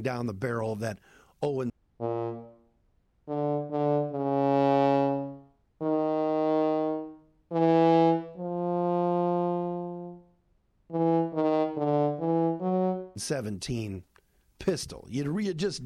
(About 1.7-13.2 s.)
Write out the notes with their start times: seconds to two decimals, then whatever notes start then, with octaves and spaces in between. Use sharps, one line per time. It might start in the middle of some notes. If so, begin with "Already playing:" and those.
2.01 A#2
3.28 D3
3.71 D3
4.13 C#3
5.82 D#3
7.52 E3
8.37 F3
10.91 E3
11.34 D#3
11.77 D3
12.19 E3
12.61 F#3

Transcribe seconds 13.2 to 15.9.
17 pistol. You, you just